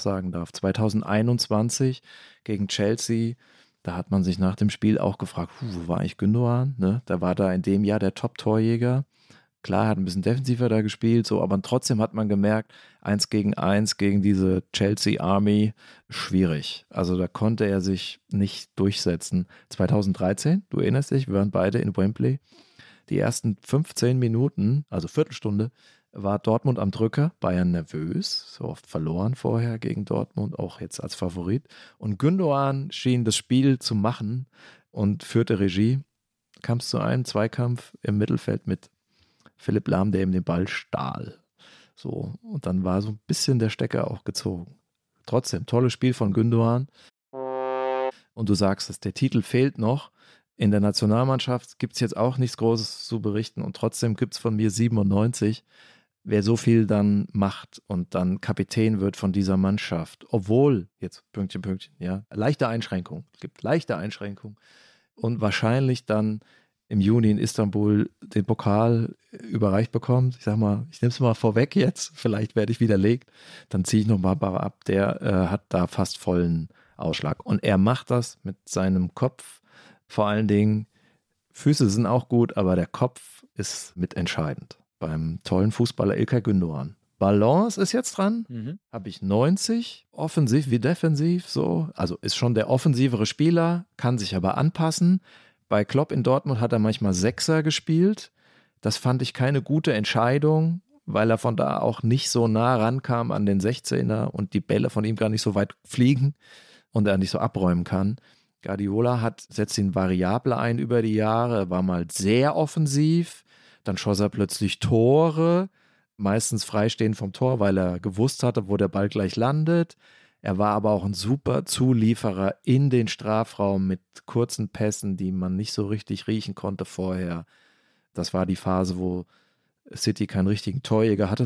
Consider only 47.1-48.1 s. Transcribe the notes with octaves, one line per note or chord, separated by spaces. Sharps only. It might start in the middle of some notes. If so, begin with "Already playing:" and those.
C3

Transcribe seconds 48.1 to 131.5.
Und du sagst es, der Titel fehlt noch. In der Nationalmannschaft gibt es jetzt auch nichts Großes zu berichten und trotzdem gibt es von mir 97. Wer so viel dann macht und dann Kapitän wird von dieser Mannschaft, obwohl, jetzt Pünktchen, Pünktchen, ja, leichte Einschränkung, es gibt leichte Einschränkungen und wahrscheinlich dann im Juni in Istanbul den Pokal überreicht bekommt. Ich sag mal, ich nehme es mal vorweg jetzt, vielleicht werde ich widerlegt, dann ziehe ich noch Barbara ab, der äh, hat da fast vollen Ausschlag. Und er macht das mit seinem Kopf, vor allen Dingen, Füße sind auch gut, aber der Kopf ist mitentscheidend. Beim tollen Fußballer Ilkay Gündoğan. Balance ist jetzt dran. Mhm. Habe ich 90, offensiv wie defensiv, so. Also ist schon der offensivere Spieler, kann sich aber anpassen. Bei Klopp in Dortmund hat er manchmal Sechser gespielt. Das fand ich keine gute Entscheidung, weil er von da auch nicht so nah rankam an den 16er und die Bälle von ihm gar nicht so weit fliegen und er nicht so abräumen kann. Guardiola hat, setzt ihn variabler ein über die Jahre, war mal sehr offensiv, dann schoss er plötzlich Tore, meistens freistehend vom Tor, weil er gewusst hatte, wo der Ball gleich landet. Er war aber auch ein super Zulieferer in den Strafraum mit kurzen Pässen, die man nicht so richtig riechen konnte vorher. Das war die Phase, wo City keinen richtigen Torjäger hatte.